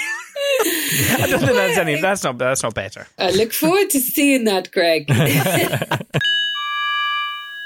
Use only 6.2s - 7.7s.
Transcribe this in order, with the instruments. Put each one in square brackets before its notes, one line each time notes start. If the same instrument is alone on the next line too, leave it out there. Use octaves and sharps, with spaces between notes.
[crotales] G#6 F#7
[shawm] D6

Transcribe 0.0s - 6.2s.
I don't think that's any. That's not. That's not better. I look forward to seeing that, Greg.